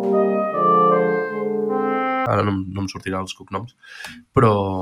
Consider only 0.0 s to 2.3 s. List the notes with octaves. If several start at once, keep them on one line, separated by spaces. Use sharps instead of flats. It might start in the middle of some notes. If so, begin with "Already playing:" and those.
Already playing: C3 G3 A#3
D#5
D3 F3 G#3 D5
C5
D3 G#3
C4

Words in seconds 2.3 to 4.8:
ara no, no em sortiran els cognoms, però